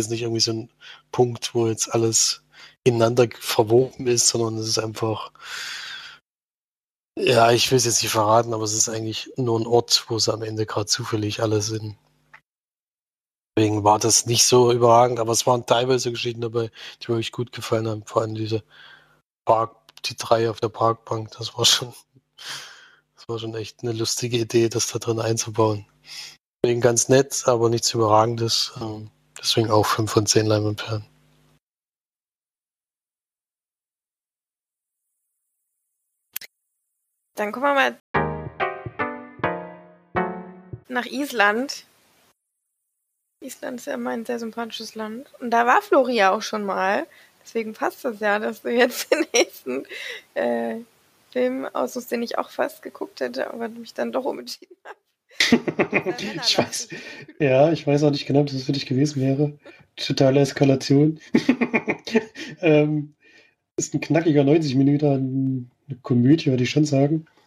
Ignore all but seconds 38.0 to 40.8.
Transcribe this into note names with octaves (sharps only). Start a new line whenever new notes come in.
D#2 G#3 G4 A#4 C#5
F#4 G4 C5 D#5 F5 G5
B3 D4 A4
F3 D#4 A#4 B4 C#5
F3 F#3 A3 F#4